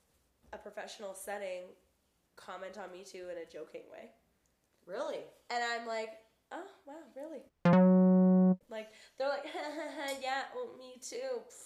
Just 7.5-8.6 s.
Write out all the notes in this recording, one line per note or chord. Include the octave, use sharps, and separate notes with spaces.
F3
F#3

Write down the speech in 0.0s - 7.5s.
a professional setting comment on me too in a joking way. Really? And I'm like, oh wow, really?